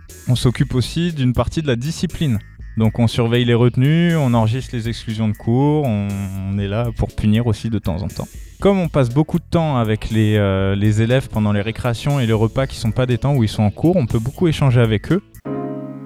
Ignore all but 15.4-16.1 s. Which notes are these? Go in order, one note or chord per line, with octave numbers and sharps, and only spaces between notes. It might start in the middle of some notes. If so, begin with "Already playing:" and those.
C#3 G#3 C4 D#4
F4
D#4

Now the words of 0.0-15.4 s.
On s'occupe aussi d'une partie de la discipline. Donc on surveille les retenues, on enregistre les exclusions de cours, on, est là pour punir aussi de temps en temps. Comme on passe beaucoup de temps avec les, euh, les élèves pendant les récréations et les repas qui sont pas des temps où ils sont en cours, on peut beaucoup échanger avec eux.